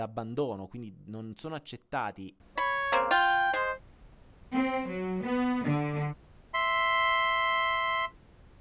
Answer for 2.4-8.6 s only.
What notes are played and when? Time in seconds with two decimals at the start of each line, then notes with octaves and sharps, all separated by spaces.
2.58 C#5 B5
2.92 C#3 A#3 C4
3.11 F4 G5
3.53 G#3 C5
4.53 C4
4.88 F#3
5.22 B3
5.65 D3
6.54 E5 C6